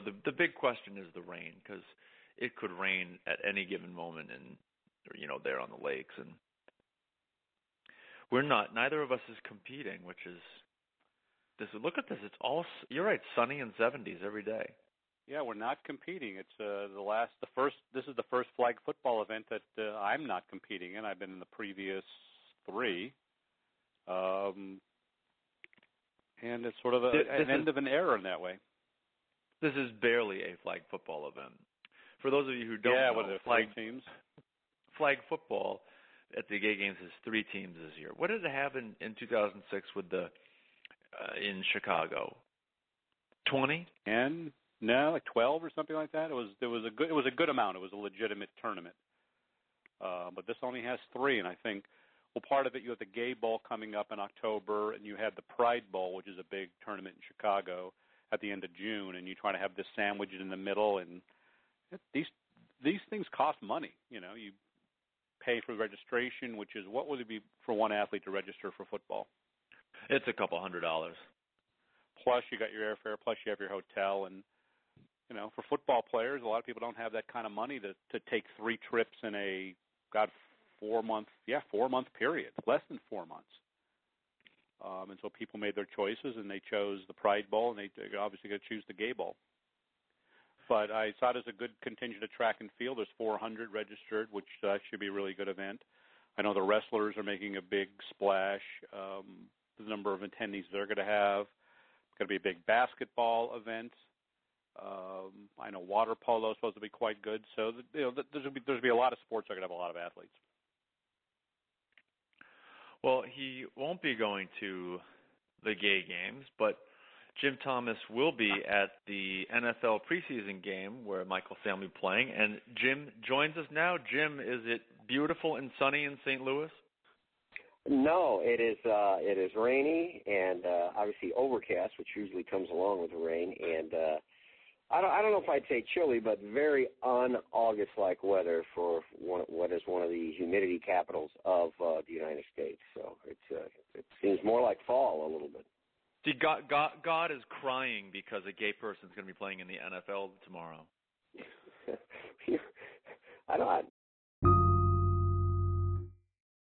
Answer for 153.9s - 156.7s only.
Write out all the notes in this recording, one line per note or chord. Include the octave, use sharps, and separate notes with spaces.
G1 F#2 F4 D#6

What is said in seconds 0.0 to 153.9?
The the big question is the rain because it could rain at any given moment or you know there on the lakes. And we're not neither of us is competing which is this look at this. It's all you're right sunny and 70s every day. Yeah we're not competing. It's uh the last the first this is the first flag football event that uh, i'm not competing in. I've been in the previous three. Um and it's sort of a, this, an this end is, of an era in that way. This is barely a flag football event. For those of you who don't yeah, know, what are flag teams flag football at the gay games is three teams this year. What did it have in, in 2006 with the uh, in Chicago? Twenty and no, like twelve or something like that. It was there was a good it was a good amount. It was a legitimate tournament. Uh, but this only has three, and I think well, part of it you have the Gay Bowl coming up in October, and you have the Pride Bowl, which is a big tournament in Chicago at the end of June, and you try to have this sandwiched in the middle, and it, these these things cost money. You know, you pay for registration, which is what would it be for one athlete to register for football? It's a couple hundred dollars. Plus, you got your airfare. Plus, you have your hotel, and you know, for football players, a lot of people don't have that kind of money to to take three trips in a god four month yeah four month period, less than four months. Um, and so people made their choices, and they chose the Pride Bowl, and they, they obviously got to choose the Gay Bowl but I saw it as a good contingent of track and field. There's 400 registered, which uh, should be a really good event. I know the wrestlers are making a big splash. Um, the number of attendees they're going to have. It's going to be a big basketball event. Um, I know water polo is supposed to be quite good. So you know, there's going to be there's going to be a lot of sports that are going to have a lot of athletes. Well, he won't be going to the gay games, but Jim Thomas will be at the NFL preseason game where Michael Sam will be playing, and Jim joins us now. Jim, is it beautiful and sunny in St. Louis? No, it is. Uh, it is rainy and uh, obviously overcast, which usually comes along with the rain. And uh, I don't, I don't know if I'd say chilly, but very un-August-like weather for one, what is one of the humidity capitals of uh, the United States. So it's uh, it seems more like fall a little bit. See, God, God, God is crying because a gay person is going to be playing in the NFL tomorrow. I don't.